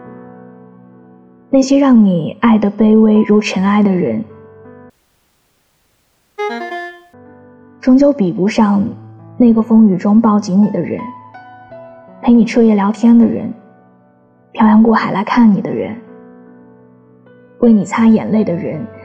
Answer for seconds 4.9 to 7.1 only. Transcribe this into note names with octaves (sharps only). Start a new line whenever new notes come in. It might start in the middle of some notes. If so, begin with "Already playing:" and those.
G#4
A#3
F4
F4